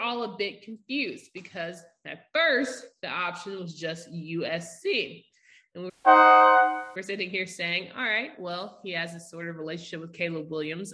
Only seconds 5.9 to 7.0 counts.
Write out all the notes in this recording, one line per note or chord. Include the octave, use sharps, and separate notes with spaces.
D#4 C5 F#5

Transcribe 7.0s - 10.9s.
were sitting here saying, all right, well, he has a sort of relationship with Caleb Williams,